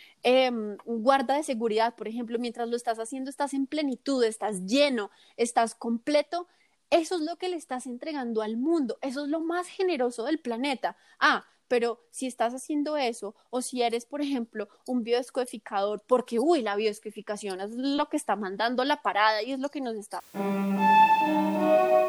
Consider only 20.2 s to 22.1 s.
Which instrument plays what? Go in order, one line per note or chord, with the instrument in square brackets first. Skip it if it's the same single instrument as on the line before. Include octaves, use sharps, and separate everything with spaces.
[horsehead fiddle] G3
A5
G3 D#4
F#4 D#5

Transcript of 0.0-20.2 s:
em, un guarda de seguridad, por ejemplo, mientras lo estás haciendo, estás en plenitud, estás lleno, estás completo. Eso es lo que le estás entregando al mundo. Eso es lo más generoso del planeta. Ah, pero si estás haciendo eso o si eres, por ejemplo, un biodescodificador, porque, uy, la biodescodificación es lo que está mandando la parada y es lo que nos está